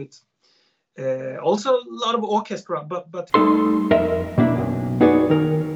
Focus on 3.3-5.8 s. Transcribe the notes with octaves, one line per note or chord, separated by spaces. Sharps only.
G3 A3 D#4 A4 C6
F2 A#4 D#5 E5
B2 A#3 D4 E4
B1 F#2
D#4 F#4 G#4 B4 C#5 D5
D#3 A#4